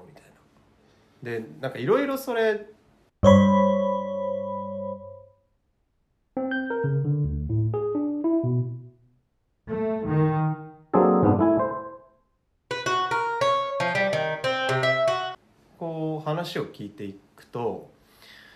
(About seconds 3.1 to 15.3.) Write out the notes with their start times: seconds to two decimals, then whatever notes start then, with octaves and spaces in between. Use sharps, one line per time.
3.23 G2 C5 C#5 B5
6.37 C4
6.51 G6
6.70 A#4
6.84 C#3
7.05 D3
7.24 D2
7.49 A2
7.74 G#4
7.95 D4
8.24 E4
8.44 B2
9.70 A3
10.07 D#3
10.94 F#3 A#3 C4 D4 G#4 A4
11.23 G#2 B3 D4
11.39 A3 E4 G#5
11.59 C5
12.71 B4
12.86 F#4
13.11 A#4
13.41 C#5
13.80 F3
13.95 G3
14.13 D#3
14.44 C4
14.69 C3
14.83 E5
15.08 F#4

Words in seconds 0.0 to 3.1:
みたいな。でなんかいろいろそれ